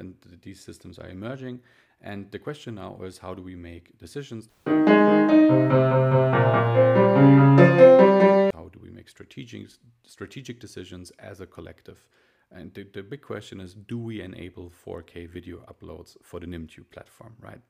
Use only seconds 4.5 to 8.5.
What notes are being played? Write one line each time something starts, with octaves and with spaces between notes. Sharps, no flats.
D#3
G#3
D#3
D#4
C3
C3
C3
C3
A#2
A#2
C4
G3
C#3
C#3
F3
C4
G3
G3